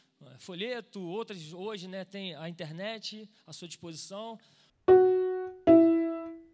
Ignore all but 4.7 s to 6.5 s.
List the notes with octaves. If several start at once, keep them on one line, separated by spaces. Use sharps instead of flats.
F#4
E4